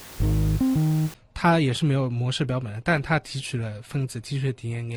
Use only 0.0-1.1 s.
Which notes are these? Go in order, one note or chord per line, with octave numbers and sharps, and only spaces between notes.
G#1 D#3
C4
D#3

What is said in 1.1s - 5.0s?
它也是没有模式标本的，但它提取了分子，提取了 DNA。